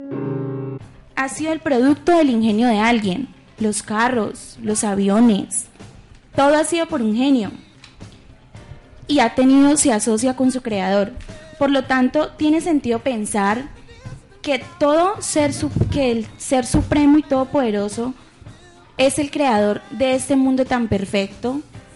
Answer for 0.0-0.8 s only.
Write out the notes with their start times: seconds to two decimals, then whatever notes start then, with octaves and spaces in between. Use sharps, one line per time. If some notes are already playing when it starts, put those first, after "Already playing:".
Already playing: C#4
0.11 C3 D#3 G#3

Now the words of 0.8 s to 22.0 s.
ha sido el producto del ingenio de alguien. Los carros, los aviones, todo ha sido por un genio. Y ha tenido, se asocia con su creador. Por lo tanto, tiene sentido pensar que todo ser, que el ser supremo y todopoderoso es el creador de este mundo tan perfecto,